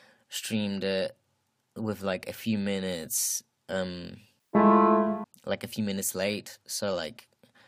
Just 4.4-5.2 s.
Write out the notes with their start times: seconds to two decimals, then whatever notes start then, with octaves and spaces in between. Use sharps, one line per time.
4.55 G#3 A3 E4 F4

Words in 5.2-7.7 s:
like a few minutes late. So like,